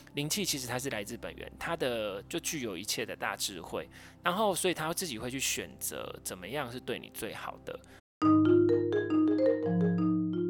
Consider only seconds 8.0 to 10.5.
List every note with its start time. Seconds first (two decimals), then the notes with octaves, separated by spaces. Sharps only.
8.22 G#2 D#3 D#4
8.45 F4
8.69 A#4
8.93 G#4
9.10 D#4
9.28 G#4
9.38 C5
9.46 A#4
9.63 G#2 F3 A#4
9.81 G#4
9.98 D#4
10.33 F4